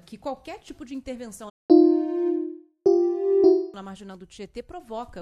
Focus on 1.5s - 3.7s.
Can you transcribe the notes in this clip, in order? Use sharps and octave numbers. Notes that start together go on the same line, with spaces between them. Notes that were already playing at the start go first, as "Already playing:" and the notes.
D#4 F4
F4 G4
E4 F#4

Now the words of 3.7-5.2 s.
na marginal do Tietê provoca.